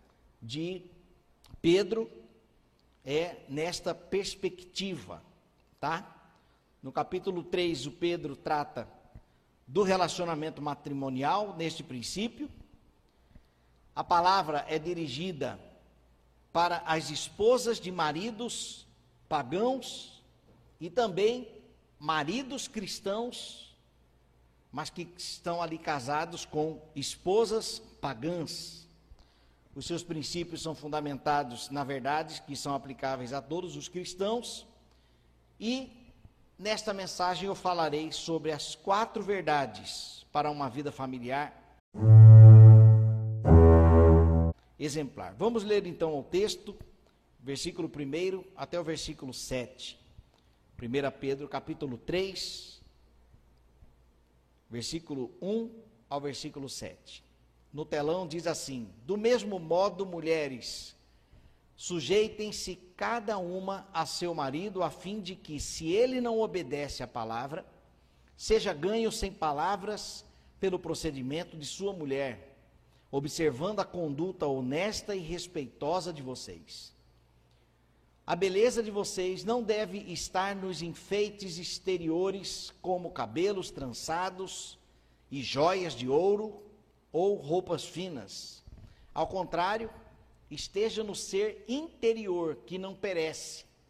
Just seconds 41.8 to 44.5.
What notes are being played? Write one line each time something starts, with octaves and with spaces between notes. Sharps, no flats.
A2
E2